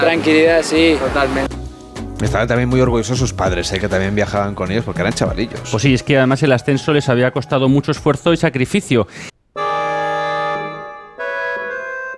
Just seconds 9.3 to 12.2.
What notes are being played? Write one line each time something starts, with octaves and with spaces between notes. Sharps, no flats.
D#3 G#4 D5 D6 E6
B4 C#5 E5
C5